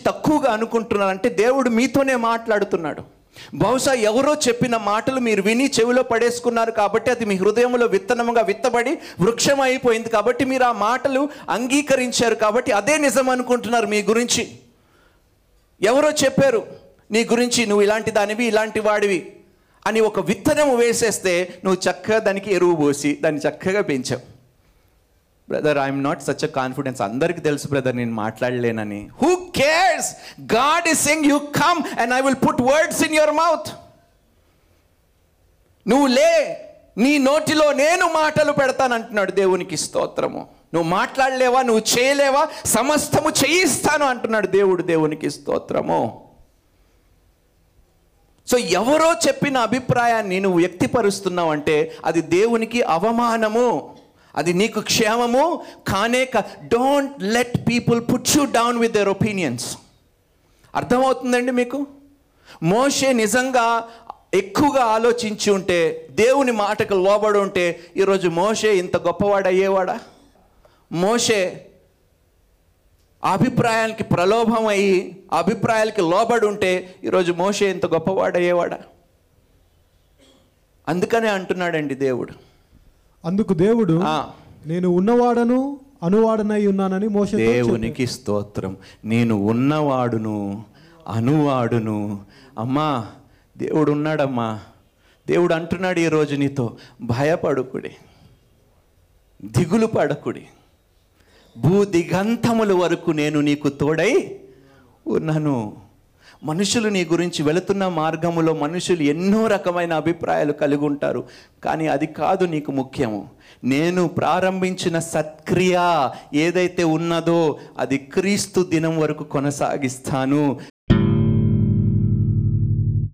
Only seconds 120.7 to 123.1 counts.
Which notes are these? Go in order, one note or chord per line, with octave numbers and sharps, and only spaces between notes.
G1 A2 G3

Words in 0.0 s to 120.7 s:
తక్కువగా అనుకుంటున్నారంటే దేవుడు మీతోనే మాట్లాడుతున్నాడు. బహుశా ఎవరో చెప్పిన మాటలు మీరు విని చెవిలో పడేసుకున్నారు కాబట్టి అది మీ హృదయంలో విత్తనముగా విత్తబడి వృక్షం అయిపోయింది కాబట్టి మీరు ఆ మాటలు అంగీకరించారు కాబట్టి అదే నిజం అనుకుంటున్నారు మీ గురించి. ఎవరో చెప్పారు? నీ గురించి నువ్వు ఇలాంటి దానివి ఇలాంటి వాడివి అని ఒక విత్తనం వేసేస్తే నువ్వు చక్కగా దానికి ఎరువు పోసి దాన్ని చక్కగా పెంచావు. Brother I'm not such a confidence అందరికీ తెలుసు బ్రదర్ నేను మాట్లాడలేనని. Who cares God is saying you come and I will put words in your mouth నువ్వు లే నీ నోటిలో నేను మాటలు పెడతాను అంటున్నాడు దేవునికి స్తోత్రము. నువ్వు మాట్లాడలేవా నువ్వు చేయలేవా సమస్తము చేయిస్తాను అంటున్నాడు దేవుడు దేవునికి స్తోత్రము. సో ఎవరో చెప్పిన అభిప్రాయాన్ని నువ్వు వ్యక్తిపరుస్తున్నావు అంటే అది దేవునికి అవమానము. అది నీకు క్షేమము. కానే don't let people put you down with their opinions అర్థమవుతుందండి మీకు? మోషే నిజంగా ఎక్కువగా ఆలోచించి ఉంటే దేవుని మాటకు లోబడి ఉంటే ఈరోజు మోషే ఇంత గొప్పవాడు అయ్యేవాడా? మోషే అభిప్రాయాలకి ప్రలోభం అయ్యి అభిప్రాయాలకి లోబడి ఉంటే ఈరోజు మోషే ఇంత గొప్పవాడు అయ్యేవాడా అందుకనే అంటున్నాడండి దేవుడు. అందుకు దేవుడు. నేను ఉన్నవాడను అనువాడనై ఉన్నానని మోషే దేవునికి స్తోత్రం. నేను ఉన్నవాడును అనువాడును. అమ్మా దేవుడు ఉన్నాడమ్మా దేవుడు అంటున్నాడు ఈరోజు నీతో భయపడుకుడి దిగులు పడకుడి భూ దిగంతముల వరకు నేను నీకు తోడై ఉన్నాను. మనుషులు నీ గురించి వెళుతున్న మార్గములో మనుషులు ఎన్నో రకమైన అభిప్రాయాలు కలిగి ఉంటారు. కానీ అది కాదు నీకు ముఖ్యము. నేను ప్రారంభించిన సత్క్రియ ఏదైతే ఉన్నదో అది క్రీస్తు దినం వరకు కొనసాగిస్తాను.